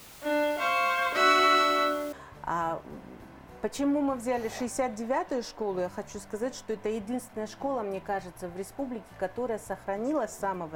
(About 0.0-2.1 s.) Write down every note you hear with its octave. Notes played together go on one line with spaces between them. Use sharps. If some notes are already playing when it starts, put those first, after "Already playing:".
D4
C5 F5 C#6
D4 F#4 E5